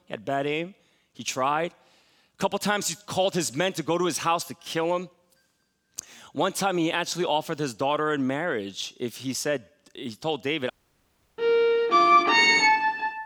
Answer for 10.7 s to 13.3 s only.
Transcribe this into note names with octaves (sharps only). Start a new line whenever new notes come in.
A#4
F4 D6
A#5 C#7
A5